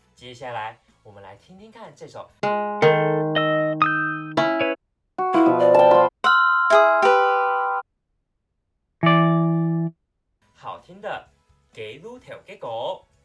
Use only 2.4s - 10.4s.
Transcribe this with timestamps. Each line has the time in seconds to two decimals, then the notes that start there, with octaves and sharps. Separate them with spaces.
2.43 G#3
2.82 D#3 A4
3.36 D#5 E6
3.82 D#6 E6 G6
4.37 C#4 E4
4.61 B4 C#5
5.18 F#4
5.34 E4 F4 B4 E5
5.46 B2 F3
5.59 D5
5.74 G5 A5
5.91 F4 C5 B5
6.24 F#5 C6 E6 F6
6.70 E4 G#4 D#6
7.02 G4 B4
9.03 E3 D5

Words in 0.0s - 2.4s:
接下来我们来听听看这首。